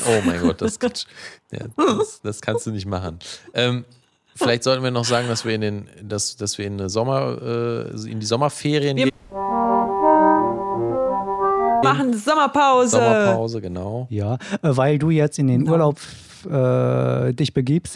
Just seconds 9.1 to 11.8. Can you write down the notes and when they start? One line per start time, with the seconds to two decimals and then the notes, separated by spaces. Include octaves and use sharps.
9.32 G3
9.49 A#3
9.67 G3
9.84 G3
10.02 D#4
10.19 G3
10.36 A#2
10.54 G3
10.71 A#2
10.89 C4
11.06 G3
11.23 G3
11.41 G4
11.58 A#3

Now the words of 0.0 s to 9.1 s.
Oh mein Gott, das, ja, das, das kannst du nicht machen. Ähm, vielleicht sollten wir noch sagen, dass wir in den, dass, dass wir in eine Sommer, äh, in die Sommerferien Wir gehen.